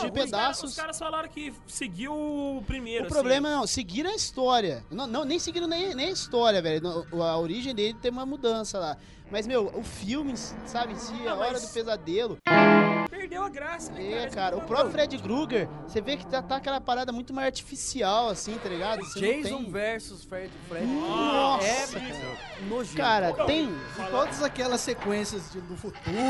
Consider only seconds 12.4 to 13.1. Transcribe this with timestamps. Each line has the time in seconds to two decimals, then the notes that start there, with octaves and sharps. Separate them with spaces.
12.47 F4
12.50 E3
12.54 G#3
12.57 D4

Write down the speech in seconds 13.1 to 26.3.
Perdeu a graça, né, É, cara, o que próprio. Fred Krueger, você vê que tá, tá aquela parada muito mais artificial, assim, tá ligado? Você não Jason tem- versus Fred Fred. Nossa, é cara. nojento. Cara, tem. Todas aquelas sequências de- do futuro,